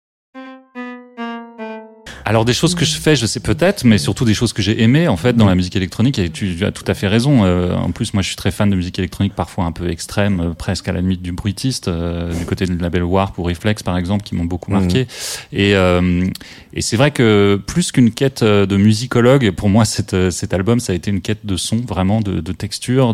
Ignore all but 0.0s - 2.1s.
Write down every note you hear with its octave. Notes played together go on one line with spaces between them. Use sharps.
C4
B3
A#3
A3